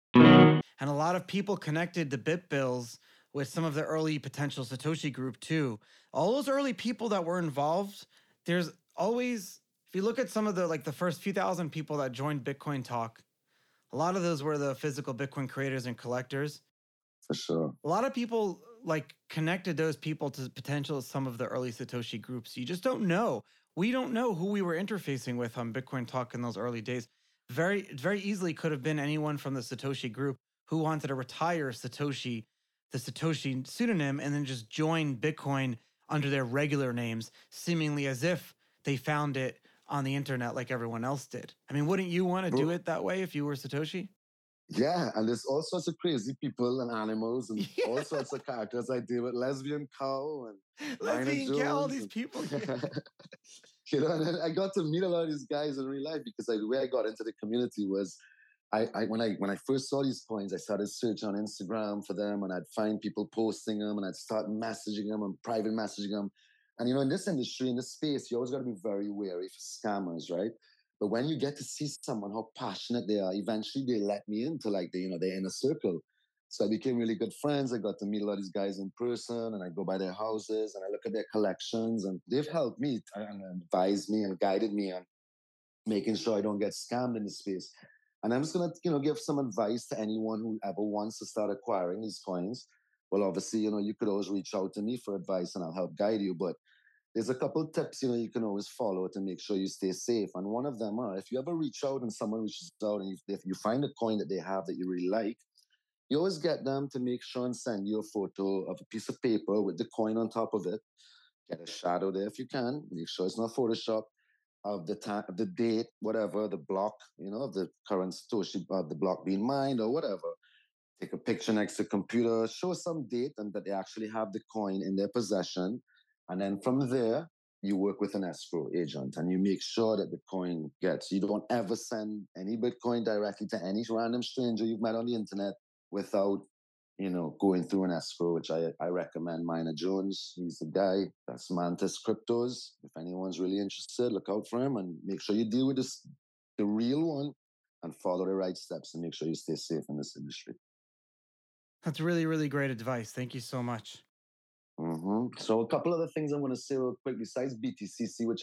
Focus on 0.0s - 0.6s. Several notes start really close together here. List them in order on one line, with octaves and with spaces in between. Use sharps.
B2 D#3 F#3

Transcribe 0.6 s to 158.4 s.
and a lot of people connected the bit bills with some of the early potential Satoshi group too. All those early people that were involved, there's always if you look at some of the like the first few thousand people that joined Bitcoin Talk, a lot of those were the physical Bitcoin creators and collectors. For sure. A lot of people like connected those people to potential some of the early Satoshi groups. You just don't know. We don't know who we were interfacing with on Bitcoin Talk in those early days. Very, very easily could have been anyone from the Satoshi group who wanted to retire Satoshi, the Satoshi pseudonym, and then just join Bitcoin under their regular names, seemingly as if they found it on the internet like everyone else did. I mean, wouldn't you want to do it that way if you were Satoshi? Yeah, and there's all sorts of crazy people and animals and yeah. all sorts of characters I deal with. Lesbian cow and lesbian cow, all these people. you know, and I got to meet a lot of these guys in real life because I, the way I got into the community was I, I, when I when I first saw these coins, I started searching on Instagram for them, and I'd find people posting them, and I'd start messaging them and private messaging them. And you know, in this industry, in this space, you always got to be very wary for scammers, right? But when you get to see someone how passionate they are, eventually they let me into like the you know their inner circle. So I became really good friends. I got to meet a lot of these guys in person, and I go by their houses and I look at their collections, and they've helped me and advised me and guided me on making sure I don't get scammed in the space. And I'm just gonna you know give some advice to anyone who ever wants to start acquiring these coins well, obviously, you know, you could always reach out to me for advice and I'll help guide you. But there's a couple tips, you know, you can always follow to make sure you stay safe. And one of them are if you ever reach out and someone reaches out and if you find a coin that they have that you really like, you always get them to make sure and send you a photo of a piece of paper with the coin on top of it. get a shadow there if you can. Make sure it's not Photoshop of the time, the date, whatever, the block, you know, of the current Satoshi, of the block being mined or whatever. Take a picture next to the computer, show some date and that they actually have the coin in their possession. And then from there, you work with an escrow agent and you make sure that the coin gets. You don't ever send any Bitcoin directly to any random stranger you've met on the internet without you know, going through an escrow, which I, I recommend Miner Jones. He's the guy. That's Mantis Cryptos. If anyone's really interested, look out for him and make sure you deal with this, the real one and follow the right steps and make sure you stay safe in this industry. That's really, really great advice. Thank you so much. Mm-hmm. So a couple of other things I want to say real quick besides BTCC, which